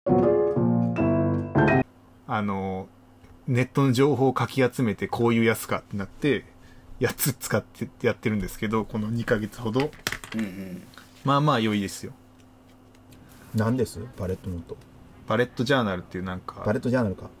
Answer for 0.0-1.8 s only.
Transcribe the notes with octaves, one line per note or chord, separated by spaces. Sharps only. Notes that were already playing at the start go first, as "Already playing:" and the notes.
D#1 F#3 B3 F4 C#5
F4 G#4 D5
A#2 F3
G1 E4 E7
D2 G#2 E4 F4 A5 G6
C3 E5 F#5 A#6 D#7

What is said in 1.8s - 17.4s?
あのネットの情報をかき集めてこういうやつかってなって やつ使ってやってるんですけどこの2ヶ月ほど。うんうん。まあまあ良いですよ。何です？バレットノート。バレットジャーナルっていうなんかバレットジャーナルか。